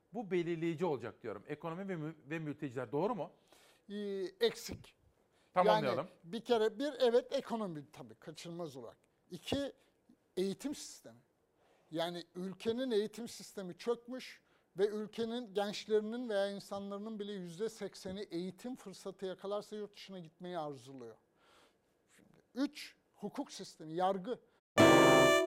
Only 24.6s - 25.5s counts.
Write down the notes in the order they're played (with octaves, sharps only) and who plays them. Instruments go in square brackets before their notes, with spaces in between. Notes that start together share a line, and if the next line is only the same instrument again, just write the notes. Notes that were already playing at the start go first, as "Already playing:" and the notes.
[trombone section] C#2 C3 D#3 [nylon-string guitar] E4 F#4 [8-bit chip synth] D5